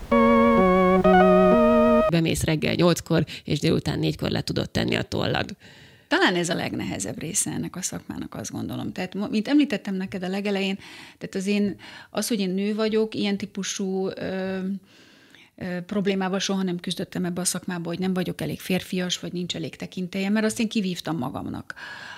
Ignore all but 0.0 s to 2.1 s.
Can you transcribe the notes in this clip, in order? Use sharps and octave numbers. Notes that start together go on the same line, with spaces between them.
A#3 C#5
F#3
F#3 D#5
F#5
D#5
A#3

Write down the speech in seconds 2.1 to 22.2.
bemész reggel nyolckor, és délután négykor le tudod tenni a tollad. Talán ez a legnehezebb része ennek a szakmának, azt gondolom. Tehát, mint említettem neked a legelején, tehát az én, az, hogy én nő vagyok, ilyen típusú ö, problémával soha nem küzdöttem ebbe a szakmába, hogy nem vagyok elég férfias, vagy nincs elég tekintélye, mert azt én kivívtam magamnak.